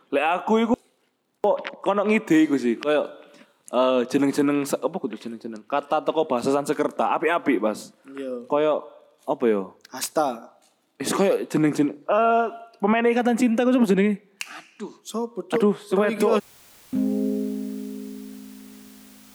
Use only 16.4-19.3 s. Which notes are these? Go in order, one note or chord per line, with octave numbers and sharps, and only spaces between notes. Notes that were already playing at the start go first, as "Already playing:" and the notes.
G#3 C4